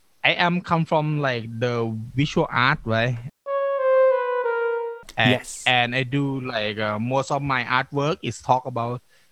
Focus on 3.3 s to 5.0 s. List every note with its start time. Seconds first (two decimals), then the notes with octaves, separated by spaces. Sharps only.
3.47 C#5
3.79 C5
4.12 B4
4.44 A#4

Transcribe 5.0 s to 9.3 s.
And, Yes. and I do like uh, most of my artwork is talk about